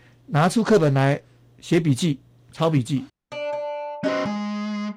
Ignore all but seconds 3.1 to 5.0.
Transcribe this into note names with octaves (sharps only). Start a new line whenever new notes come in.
D4
D4
B3 C#4 F#4 C5 D#5
G#3 G#5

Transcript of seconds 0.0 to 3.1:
拿出课本来写笔记、抄笔记。